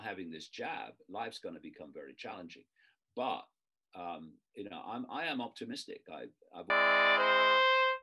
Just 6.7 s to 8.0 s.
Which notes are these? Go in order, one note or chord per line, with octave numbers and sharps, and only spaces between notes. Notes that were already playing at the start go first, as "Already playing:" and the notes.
Already playing: G#3 C4 E4 D5
C5